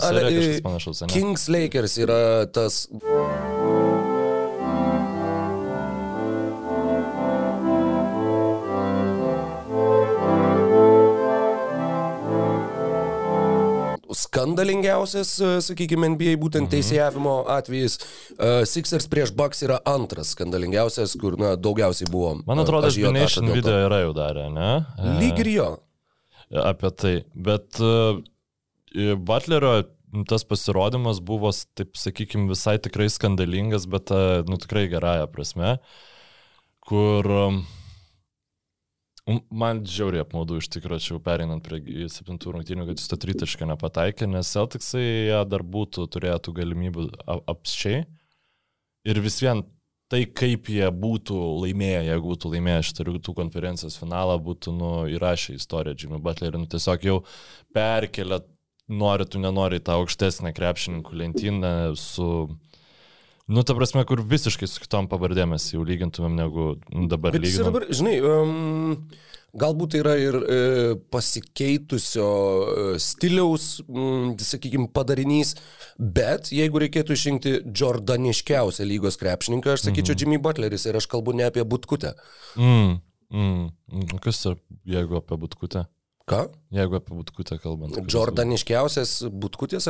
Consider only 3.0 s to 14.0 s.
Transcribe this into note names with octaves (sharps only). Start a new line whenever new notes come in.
D2 D3 G3 A4
C5
D5
A4
A2 E3 G3 C4
C3 G3 C4
E2 E3 G3 C4 G4
G2 E3 G3
D2 C3 G3 D4
A2 A3 C4
E2 C3 A3 C4 D4
E2 C3 E3 G3 C4
E2 C3 G3 C4 E4
A2 A3 C4
G2 G3 C4 G4
D2 C3 E3 C4
A2 A3 C4
C5
C5
A4
G2 E3 G3 C4 G4
E4
G4
A4
A2 A3 C4 A4
C3 A3 C4 C5
D5
A4
C5
C3 E3 C4 D5
E5
C5
C4
A2 E3 G3 C4 D4
E4
D4
D2 C3 E3 A3 A4
G2 E3 G3 C4
D2 D3 G3 C4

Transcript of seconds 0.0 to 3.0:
serija e, kažkas panašaus, ne? Kings Lakers yra tas